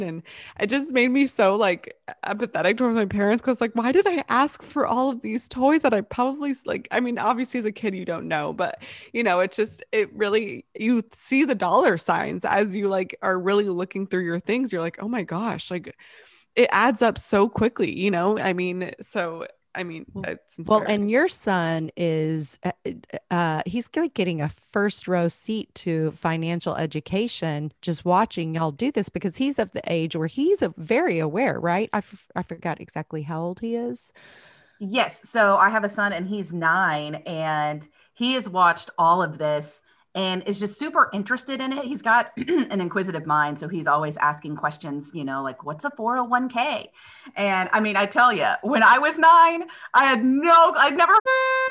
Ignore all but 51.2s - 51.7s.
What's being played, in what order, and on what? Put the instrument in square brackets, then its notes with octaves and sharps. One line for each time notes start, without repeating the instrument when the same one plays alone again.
[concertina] C5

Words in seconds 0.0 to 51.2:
And it just made me so like empathetic towards my parents because like, why did I ask for all of these toys that I probably like? I mean, obviously as a kid you don't know, but you know, it's just it really you see the dollar signs as you like are really looking through your things. You're like, oh my gosh, like it adds up so quickly, you know? I mean, so I mean, well, and your son is, uh, uh he's getting a first row seat to financial education just watching y'all do this because he's of the age where he's a, very aware, right? I, f- I forgot exactly how old he is. Yes. So I have a son and he's nine and he has watched all of this and is just super interested in it. He's got an inquisitive mind. So he's always asking questions, you know, like, what's a 401k? And I mean, I tell you, when I was nine, I had no, I'd never